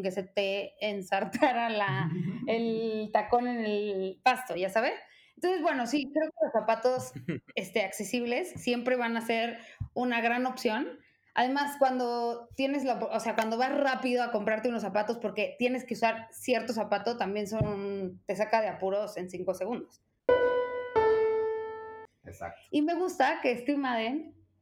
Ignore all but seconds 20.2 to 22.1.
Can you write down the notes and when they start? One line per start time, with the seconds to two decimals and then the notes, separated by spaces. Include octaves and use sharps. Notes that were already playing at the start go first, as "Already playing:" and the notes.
20.29 B4
20.96 A4